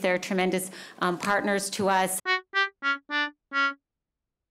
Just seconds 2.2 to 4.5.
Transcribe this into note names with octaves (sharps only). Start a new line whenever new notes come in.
F#4
G4
C#4
D4
C#4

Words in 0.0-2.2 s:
They're tremendous um, partners to us.